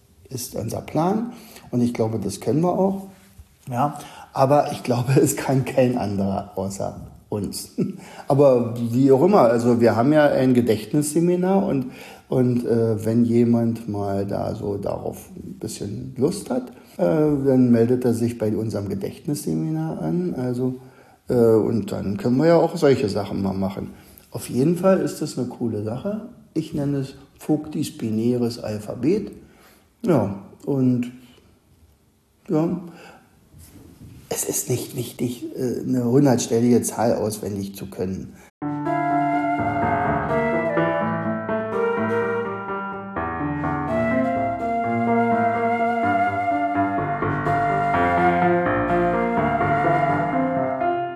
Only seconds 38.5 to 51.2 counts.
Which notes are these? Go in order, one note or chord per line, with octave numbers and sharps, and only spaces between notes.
D3
E4 F5
D3
D3
E1
E1
D2
A#3 E5
E3
E5
D5
E3
A2
A2
A3
G3 A#4
A2
A#4
G3
G3
G3
G3
E2
D3
E2
A#2 E5
C4
F5
C2
A#3 F5
A#2
A#3
A2
A#3
A#3
G2
G2
D4
G2
G1
G1
G1 F5
G3
F2
F3
F3
A#1
F3 F5
A#3
D2
G1
E3
G2
C4
C3
F4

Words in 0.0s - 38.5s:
ist unser Plan und ich glaube, das können wir auch. Ja, aber ich glaube, es kann kein anderer außer uns. Aber wie auch immer, also wir haben ja ein Gedächtnisseminar und, und äh, wenn jemand mal da so darauf ein bisschen Lust hat, äh, dann meldet er sich bei unserem Gedächtnisseminar an. Also, äh, und dann können wir ja auch solche Sachen mal machen. Auf jeden Fall ist das eine coole Sache. Ich nenne es Vogtis binäres Alphabet. Ja, und ja, es ist nicht wichtig, äh, eine hundertstellige Zahl auswendig zu können.